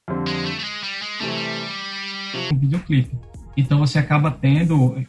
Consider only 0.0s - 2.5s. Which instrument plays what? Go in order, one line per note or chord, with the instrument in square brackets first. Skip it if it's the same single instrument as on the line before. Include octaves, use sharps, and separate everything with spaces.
[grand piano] F2 D3 G3 C4
[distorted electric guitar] G#3
A3
A3
G#3
G3
G#3
[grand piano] C3 E3 A3 [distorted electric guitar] G3
[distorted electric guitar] F#3
G3
[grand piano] C3 F3 [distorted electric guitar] F#3